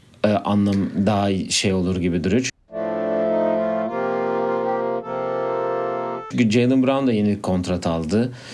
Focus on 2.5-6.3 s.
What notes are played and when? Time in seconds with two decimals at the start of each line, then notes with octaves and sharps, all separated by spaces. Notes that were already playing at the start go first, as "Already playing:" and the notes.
2.71 A2 F3 A3 D4
3.28 D#4
3.57 F4
3.86 C3 F3 A#3 F4
4.44 F4
4.63 G4
5.02 C3 F3 A#3 A4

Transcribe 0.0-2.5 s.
e, anlam daha şey olur gibi duruyor.